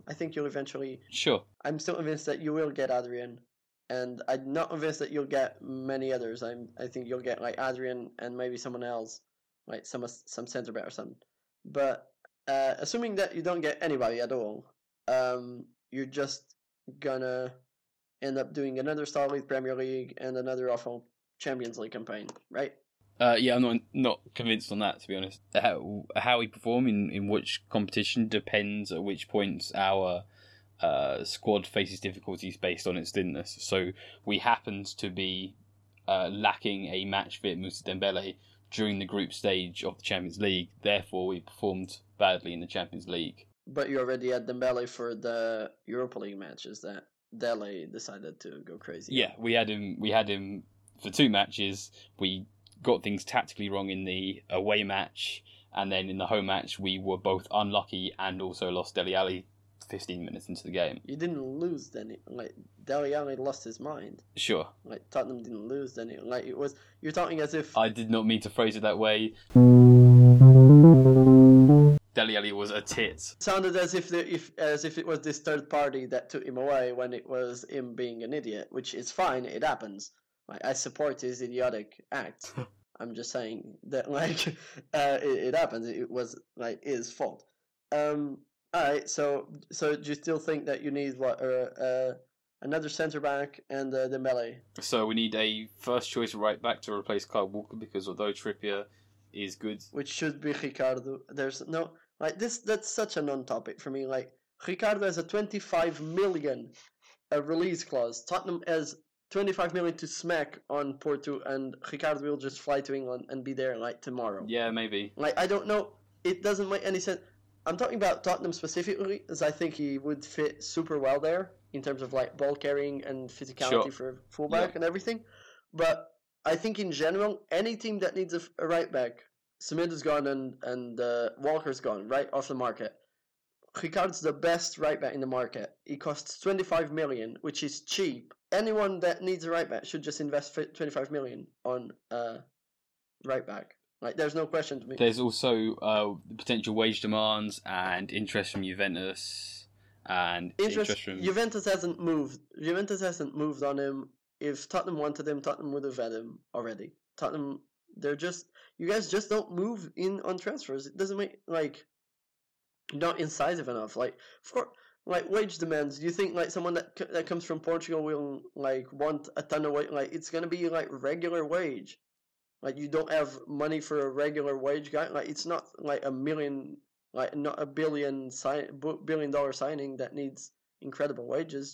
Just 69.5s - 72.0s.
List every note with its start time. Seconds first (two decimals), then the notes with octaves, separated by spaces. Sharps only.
69.55 B2
70.41 C3
70.54 C3
70.69 D3
70.83 E3
70.94 C3
71.05 C3
71.15 C3
71.26 C3
71.69 D3